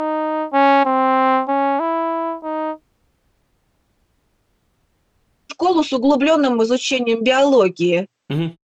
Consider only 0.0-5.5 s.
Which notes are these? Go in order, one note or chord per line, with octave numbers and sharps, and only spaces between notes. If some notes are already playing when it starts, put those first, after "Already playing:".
Already playing: D#4
C#4
C4
C#4
E4
D#4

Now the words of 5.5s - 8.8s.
школу с углубленным изучением биологии. Мгм.